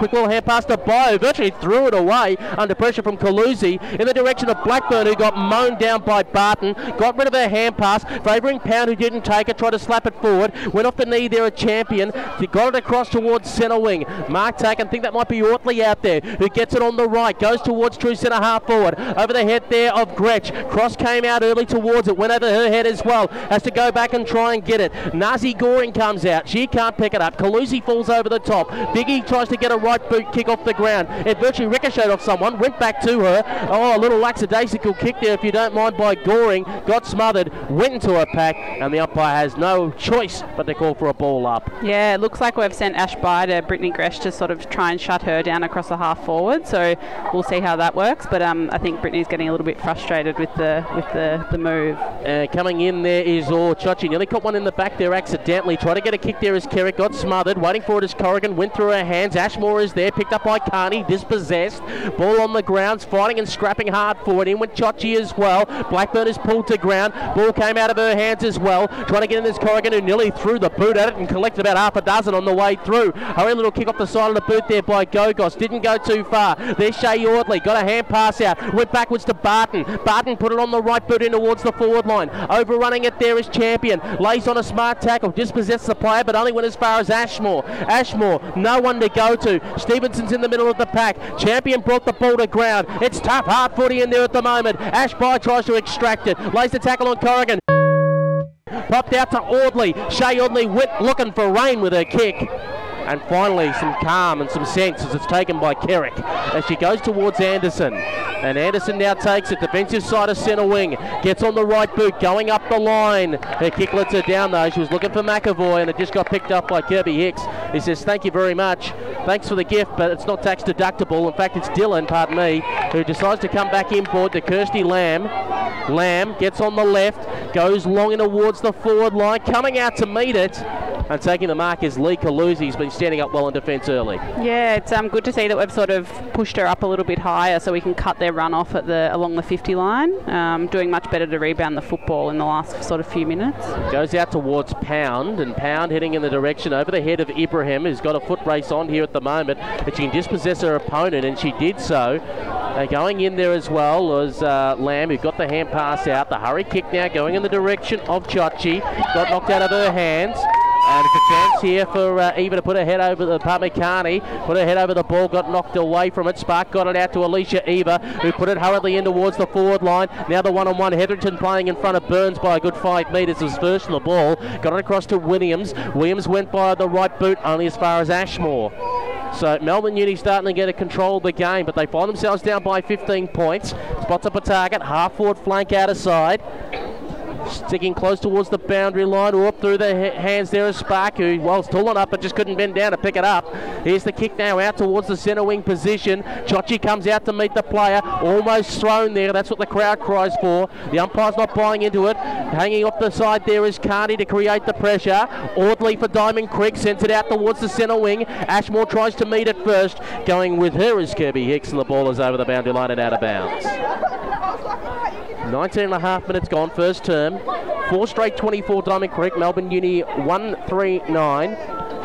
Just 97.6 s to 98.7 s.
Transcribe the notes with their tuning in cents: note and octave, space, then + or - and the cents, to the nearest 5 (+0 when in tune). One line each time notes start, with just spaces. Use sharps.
D#3 +0 C#5 +0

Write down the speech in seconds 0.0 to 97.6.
Quick little hand pass to Bio, virtually threw it away under pressure from Calusi in the direction of Blackburn, who got mown down by Barton. Got rid of her hand pass, favouring Pound, who didn't take it, tried to slap it forward. Went off the knee there, a champion. Got it across towards centre wing. Mark Taken, think that might be Ortley out there, who gets it on the right, goes towards true centre half forward. Over the head there of Gretsch. Cross came out early towards it, went over her head as well. Has to go back and try and get it. Nazi Goring comes out. She can't pick it up. Calusi falls over the top. Biggie tries to get a right boot kick off the ground. It virtually ricocheted off someone, went back to her. Oh, a little lackadaisical kick there, if you don't mind, by Goring. Got smothered, went into a pack, and the umpire has no choice but to call for a ball up. Yeah, it looks like we've sent Ash By to Brittany Gretsch to sort of try and shut her down across the half forward. So we'll see how that works. But um, I think Brittany's getting a little bit frustrated with the with the, the move. Uh, coming in there is Orchochi. Nearly caught one in the back there accidentally. Tried to get a kick there as Kerrick got smothered. Waiting for it as Corrigan went through her hands. Ashmore is there, picked up by Carney, dispossessed. Ball on the ground, fighting and scrapping hard for it. In with Chochi as well. Blackburn is pulled to ground. Ball came out of her hands as well. Trying to get in this Corrigan who nearly threw the boot at it and collected about half a dozen on the way through. Hurry little kick off the side of the boot there by Gogos. Didn't go too far. There's Shay Audley. Got a hand pass out. Went backwards to Barton. Barton put it on the right boot in towards the forward line. Overrunning it there is Champion. Lays on a smart tackle. Dispossessed the player, but only went as far as Ashmore. Ashmore, no one to go to. Stevenson's in the middle of the pack. Champion brought the ball to ground. It's tough, hard footy in there at the moment. Ashby tries to extract it. Lays the tackle on Corrigan.